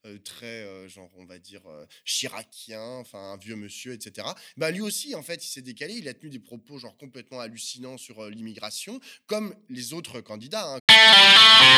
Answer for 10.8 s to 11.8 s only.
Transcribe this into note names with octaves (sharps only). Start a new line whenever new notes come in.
A3
G3
A3
C3